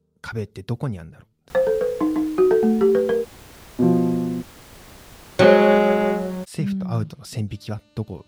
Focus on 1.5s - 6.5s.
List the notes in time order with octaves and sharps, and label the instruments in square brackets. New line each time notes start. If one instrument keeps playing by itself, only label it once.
[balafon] C5
A4
B4
D#4
D#4
F#4
A4
A3
G4
B4
A#4
[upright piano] B2 F3
[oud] F#3 [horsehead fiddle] G#3